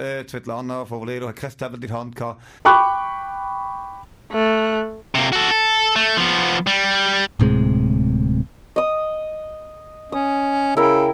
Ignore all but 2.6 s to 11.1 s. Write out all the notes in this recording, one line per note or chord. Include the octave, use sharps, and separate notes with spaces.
G5 B5 C#6 D6 F#6
A3 F#6
C3 A#3
F#4 A4
A4
A3
F3 B3
G3
D1 A2 C3 G#3
D#5 D#6
C#4 D#6
C#3 E4 A#4 G5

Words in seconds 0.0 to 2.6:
Äh, Svetlana von Valero hat kein Tablet in der Hand gehabt.